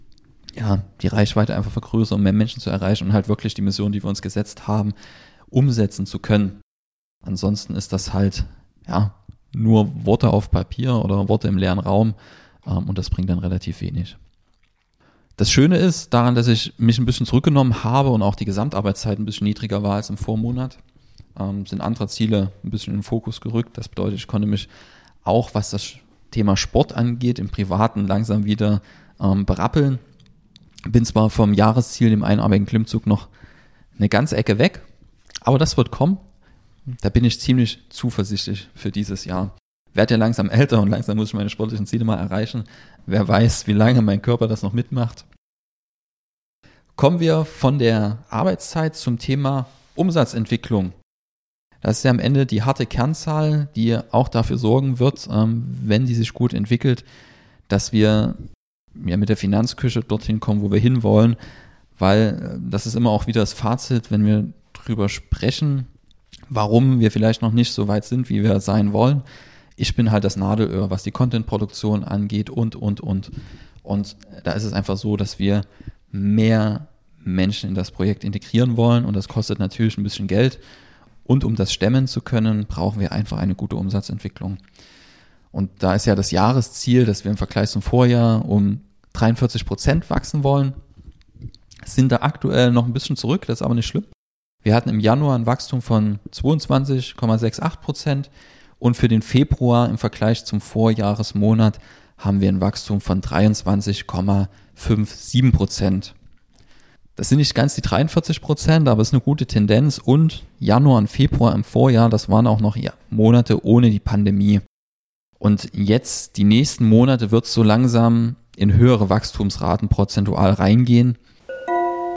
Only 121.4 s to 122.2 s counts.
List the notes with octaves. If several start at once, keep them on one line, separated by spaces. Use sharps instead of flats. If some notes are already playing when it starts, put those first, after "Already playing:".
C5
F4 F5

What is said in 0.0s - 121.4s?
ja die Reichweite einfach vergrößern, um mehr Menschen zu erreichen und halt wirklich die Mission, die wir uns gesetzt haben, umsetzen zu können. Ansonsten ist das halt ja nur Worte auf Papier oder Worte im leeren Raum ähm, und das bringt dann relativ wenig. Das Schöne ist daran, dass ich mich ein bisschen zurückgenommen habe und auch die Gesamtarbeitszeit ein bisschen niedriger war als im Vormonat, ähm, sind andere Ziele ein bisschen in den Fokus gerückt. Das bedeutet, ich konnte mich auch was das Thema Sport angeht, im Privaten langsam wieder ähm, berappeln. Bin zwar vom Jahresziel im einarmigen Klimmzug noch eine ganze Ecke weg, aber das wird kommen. Da bin ich ziemlich zuversichtlich für dieses Jahr. Werd ja langsam älter und langsam muss ich meine sportlichen Ziele mal erreichen. Wer weiß, wie lange mein Körper das noch mitmacht. Kommen wir von der Arbeitszeit zum Thema Umsatzentwicklung. Das ist ja am Ende die harte Kernzahl, die auch dafür sorgen wird, ähm, wenn die sich gut entwickelt, dass wir ja mit der Finanzküche dorthin kommen, wo wir hinwollen, weil äh, das ist immer auch wieder das Fazit, wenn wir drüber sprechen, warum wir vielleicht noch nicht so weit sind, wie wir sein wollen. Ich bin halt das Nadelöhr, was die Contentproduktion angeht und, und, und. Und da ist es einfach so, dass wir mehr Menschen in das Projekt integrieren wollen und das kostet natürlich ein bisschen Geld. Und um das stemmen zu können, brauchen wir einfach eine gute Umsatzentwicklung. Und da ist ja das Jahresziel, dass wir im Vergleich zum Vorjahr um 43 Prozent wachsen wollen. Sind da aktuell noch ein bisschen zurück, das ist aber nicht schlimm. Wir hatten im Januar ein Wachstum von 22,68 Prozent und für den Februar im Vergleich zum Vorjahresmonat haben wir ein Wachstum von 23,57 Prozent. Das sind nicht ganz die 43 Prozent, aber es ist eine gute Tendenz. Und Januar und Februar im Vorjahr, das waren auch noch Monate ohne die Pandemie. Und jetzt, die nächsten Monate, wird es so langsam in höhere Wachstumsraten prozentual reingehen.